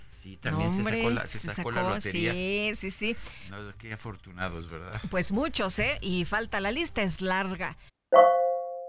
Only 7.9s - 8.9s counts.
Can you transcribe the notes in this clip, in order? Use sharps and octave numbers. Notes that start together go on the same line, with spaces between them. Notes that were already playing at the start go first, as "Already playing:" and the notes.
C5 F5 C#6